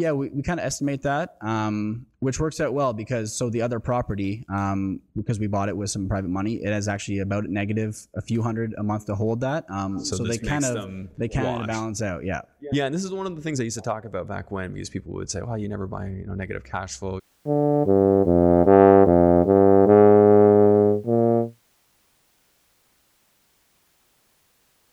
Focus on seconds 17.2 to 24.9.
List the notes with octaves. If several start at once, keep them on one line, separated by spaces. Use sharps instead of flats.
D3
G2
F2
G2
F2
G2
G#2
A#2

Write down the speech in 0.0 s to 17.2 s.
Yeah, we, we kind of estimate that, um, which works out well because so the other property, um, because we bought it with some private money, it has actually about negative a few hundred a month to hold that. Um, So so they kind of they kind of balance out. Yeah. Yeah, and this is one of the things I used to talk about back when because people would say, "Well, you never buy you know negative cash flow.